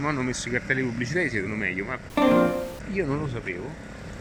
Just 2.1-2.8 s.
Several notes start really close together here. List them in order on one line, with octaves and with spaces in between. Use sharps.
D4 C4 A#2 F3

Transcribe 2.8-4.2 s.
io non lo sapevo.